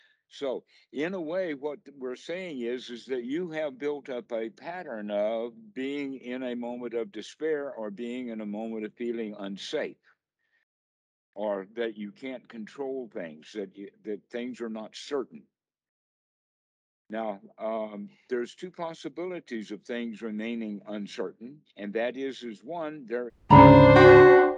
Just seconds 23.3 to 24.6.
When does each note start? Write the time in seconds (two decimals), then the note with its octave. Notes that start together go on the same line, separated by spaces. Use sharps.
23.50 D2 G#2 C#3 D4 C5 D5 A#5 B5
23.96 F#4 G5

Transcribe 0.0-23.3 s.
So, in a way, what we're saying is, is that you have built up a pattern of being in a moment of despair or being in a moment of feeling unsafe or that you can't control things, that you, that things are not certain. Now, um, there's two possibilities of things remaining uncertain, and that is, is one, they're